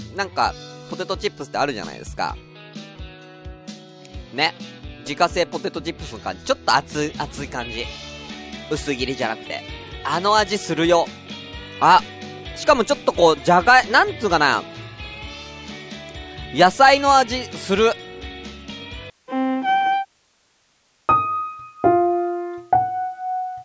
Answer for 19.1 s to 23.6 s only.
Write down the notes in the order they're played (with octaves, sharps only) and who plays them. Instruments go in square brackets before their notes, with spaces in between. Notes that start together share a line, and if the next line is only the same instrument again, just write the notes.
[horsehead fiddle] C4
G5
[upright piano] D#6
F4
F#5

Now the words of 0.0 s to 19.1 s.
なんか、ポテトチップスってあるじゃないですか。ね。自家製ポテトチップスの感じ。ちょっと熱い、熱い感じ。薄切りじゃなくて。あの味するよ。あ、しかもちょっとこう、じゃがい、なんつうかな。野菜の味する。